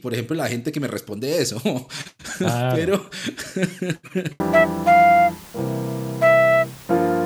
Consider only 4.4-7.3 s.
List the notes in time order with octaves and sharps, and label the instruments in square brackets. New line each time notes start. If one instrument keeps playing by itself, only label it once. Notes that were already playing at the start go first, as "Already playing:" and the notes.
Already playing: [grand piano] F2 E3 G3 D4 G4
[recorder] E5
F5
[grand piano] C3 E3 G3 A#3
[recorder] E5
[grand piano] G2 F3 A#3 F4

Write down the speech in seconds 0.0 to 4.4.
Por ejemplo, la gente que me responde eso. Ah. pero.